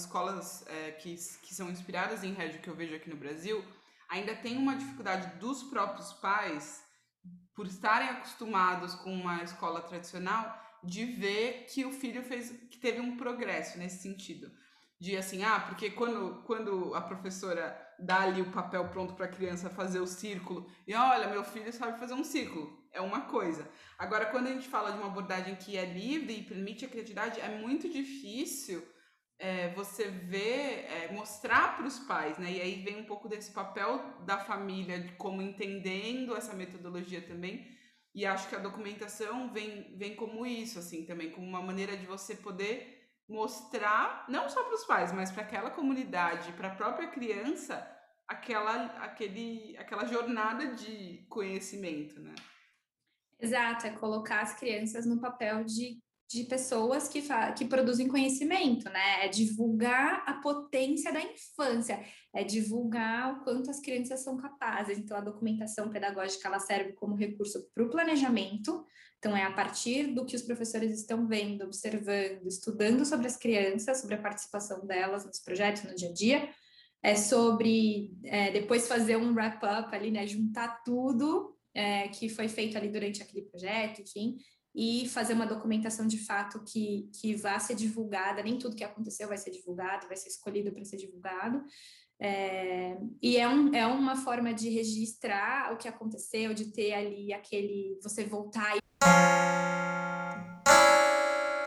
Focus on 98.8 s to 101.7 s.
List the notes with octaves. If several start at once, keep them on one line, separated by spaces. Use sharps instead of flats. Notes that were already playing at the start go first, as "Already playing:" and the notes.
F3 C#4
C#4 D4 E4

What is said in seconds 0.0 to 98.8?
escolas é, que, que são inspiradas em Reggio que eu vejo aqui no Brasil, ainda tem uma dificuldade dos próprios pais, por estarem acostumados com uma escola tradicional, de ver que o filho fez, que teve um progresso nesse sentido. De assim, ah, porque quando, quando a professora dá ali o papel pronto para a criança fazer o círculo, e olha, meu filho sabe fazer um círculo, é uma coisa. Agora, quando a gente fala de uma abordagem que é livre e permite a criatividade, é muito difícil é, você vê, é, mostrar para os pais, né? E aí vem um pouco desse papel da família, de como entendendo essa metodologia também. E acho que a documentação vem, vem como isso, assim, também, como uma maneira de você poder mostrar, não só para os pais, mas para aquela comunidade, para a própria criança, aquela, aquele, aquela jornada de conhecimento, né? Exato, é colocar as crianças no papel de de pessoas que, que produzem conhecimento, né? É divulgar a potência da infância, é divulgar o quanto as crianças são capazes. Então, a documentação pedagógica ela serve como recurso para o planejamento. Então, é a partir do que os professores estão vendo, observando, estudando sobre as crianças, sobre a participação delas nos projetos, no dia a dia. É sobre é, depois fazer um wrap-up ali, né? Juntar tudo é, que foi feito ali durante aquele projeto, enfim, e fazer uma documentação de fato que, que vá ser divulgada, nem tudo que aconteceu vai ser divulgado, vai ser escolhido para ser divulgado. É, e é, um, é uma forma de registrar o que aconteceu, de ter ali aquele, você voltar